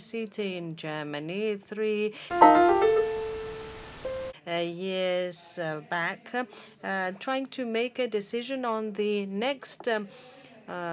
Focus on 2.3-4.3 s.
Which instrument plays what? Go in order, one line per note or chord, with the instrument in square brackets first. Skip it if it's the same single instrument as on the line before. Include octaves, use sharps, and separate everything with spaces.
[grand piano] F4
[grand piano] D#4 [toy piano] A#4 F5 A5 C6
[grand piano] F4
G4
A4
A4
C5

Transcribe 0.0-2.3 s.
city in Germany three